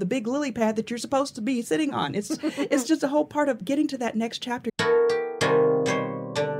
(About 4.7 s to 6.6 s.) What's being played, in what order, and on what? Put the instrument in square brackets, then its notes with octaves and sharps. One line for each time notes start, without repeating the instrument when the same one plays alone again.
[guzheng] B3 E4 F#4 A4 A#4
G4
C3 D#3 G3 F4 F#4 G#4
B2 G3 C5 C#5
D3 D4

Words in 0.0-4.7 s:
big lily pad that you're supposed to be sitting on. It's it's just a whole part of getting to that next chapter,